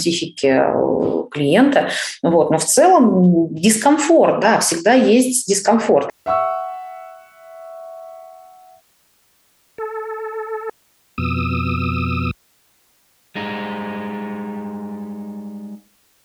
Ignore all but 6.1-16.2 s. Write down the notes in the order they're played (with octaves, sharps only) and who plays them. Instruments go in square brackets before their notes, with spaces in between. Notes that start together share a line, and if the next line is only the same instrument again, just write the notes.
[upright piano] E5 F#5 C#6 E6
[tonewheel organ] A4
F2 B2 D#6 E6
[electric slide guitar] G3 G#3 D#4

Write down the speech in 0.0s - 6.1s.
психики э, клиента. Вот. Но в целом дискомфорт, да, всегда есть дискомфорт.